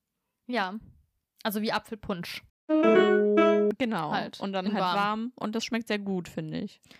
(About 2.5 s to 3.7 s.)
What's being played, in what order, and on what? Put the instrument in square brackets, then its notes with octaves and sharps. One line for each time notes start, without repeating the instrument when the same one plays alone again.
[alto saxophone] D#4
[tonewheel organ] A3 [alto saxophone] E4
[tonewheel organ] G#3 [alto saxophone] F#4
[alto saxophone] E4